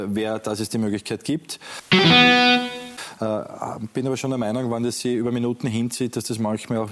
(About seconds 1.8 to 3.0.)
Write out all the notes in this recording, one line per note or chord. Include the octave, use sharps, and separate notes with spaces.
F#3
G4
E3
B3